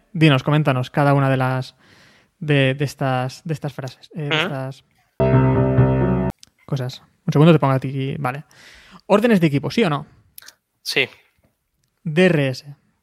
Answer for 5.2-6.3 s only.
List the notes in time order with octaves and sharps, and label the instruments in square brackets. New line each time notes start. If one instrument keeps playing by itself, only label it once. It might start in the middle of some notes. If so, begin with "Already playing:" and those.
Already playing: [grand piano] C2 E5
C3
C2
C2
F#3